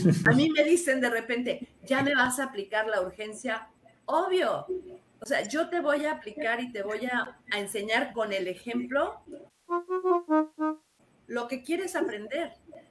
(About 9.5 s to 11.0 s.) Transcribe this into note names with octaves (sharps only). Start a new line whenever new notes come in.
F4
F#4
F#4
F4
D#4
D#4